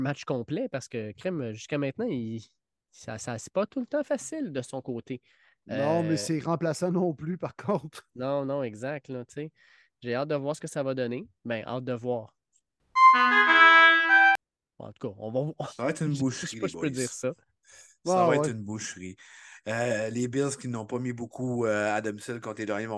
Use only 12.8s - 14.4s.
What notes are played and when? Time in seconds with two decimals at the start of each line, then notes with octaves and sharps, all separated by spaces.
12.96 C6
13.14 B3
13.31 G#4
13.48 E4
14.09 G5